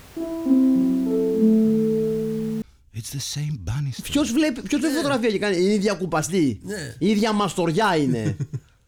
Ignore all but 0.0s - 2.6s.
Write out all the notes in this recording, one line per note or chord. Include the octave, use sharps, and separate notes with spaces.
E4
C4
F#3
A4
A3
D#3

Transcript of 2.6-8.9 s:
It's the same Bannister. Ποιος βλέπει, ποιος βλέπει φωτογραφία και κάνει η ίδια κουπαστή. Ναι. Η ίδια μαστοριά είναι.